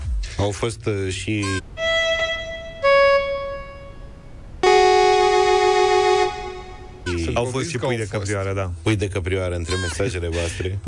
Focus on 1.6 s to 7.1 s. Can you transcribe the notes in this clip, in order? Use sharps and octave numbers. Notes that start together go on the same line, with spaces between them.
E5
C#5
F#4 G#4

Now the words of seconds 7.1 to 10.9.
Sunt Au convins fost și că pui au de fost. căprioară, da pui de căprioară între mesajele voastre.